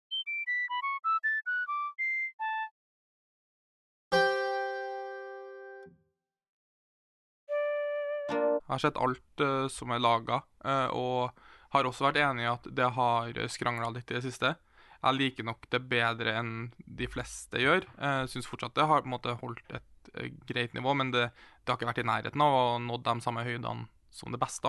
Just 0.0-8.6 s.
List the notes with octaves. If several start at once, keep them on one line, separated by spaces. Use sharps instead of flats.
G7
D7
B6
B5
C#6
E6
A6
F#6
D6
C7
A5
G4 C5 G5
D5
A#3 D4 F4